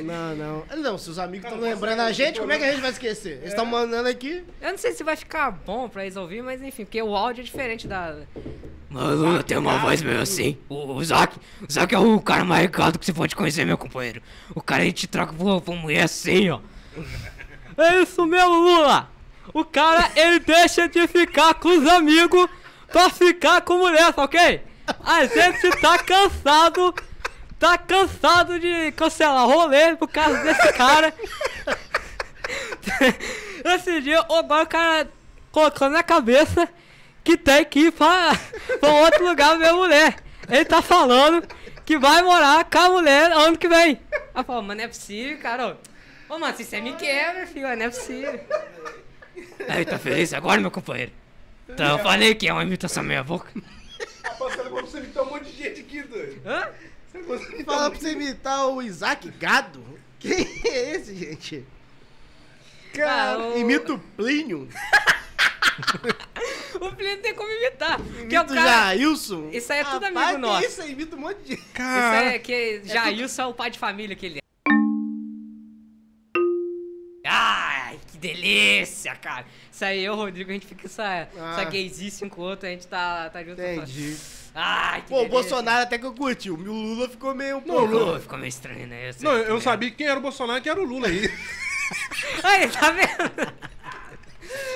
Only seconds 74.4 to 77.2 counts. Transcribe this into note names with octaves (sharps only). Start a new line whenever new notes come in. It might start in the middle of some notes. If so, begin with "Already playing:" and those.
A3 D4
F4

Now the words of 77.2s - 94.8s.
Ai, que delícia, cara. Isso aí, eu e o Rodrigo, a gente fica essa, Ah. essa gaysice com o outro, a gente tá, tá junto. Entendi. Ai, que Pô, o. Bolsonaro até que eu curti. O Lula ficou meio um Não, pouco. Lula- ficou meio estranho, né? Eu Não, que eu não merda. sabia quem era o Bolsonaro e quem era o Lula aí. Aí, tá vendo?